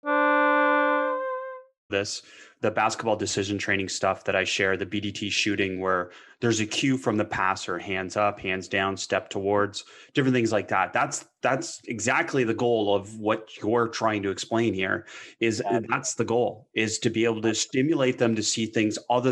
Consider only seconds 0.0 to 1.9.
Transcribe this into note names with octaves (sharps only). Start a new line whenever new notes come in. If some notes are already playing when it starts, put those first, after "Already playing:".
D4 C5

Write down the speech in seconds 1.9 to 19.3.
this, the basketball decision training stuff that I share, the BDT shooting, where there's a cue from the passer, hands up, hands down, step towards, different things like that. That's that's exactly the goal of what you're trying to explain here. Is that's the goal is to be able to stimulate them to see things other